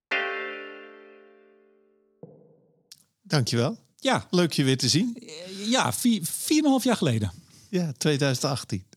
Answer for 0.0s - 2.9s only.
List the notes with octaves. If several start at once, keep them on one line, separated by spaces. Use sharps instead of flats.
A3 D4 G4 C5 D#5 F5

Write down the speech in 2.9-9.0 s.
Dankjewel. Ja, Leuk je weer te zien. eh, ja vier, vier en een half jaar geleden. Ja, 2018.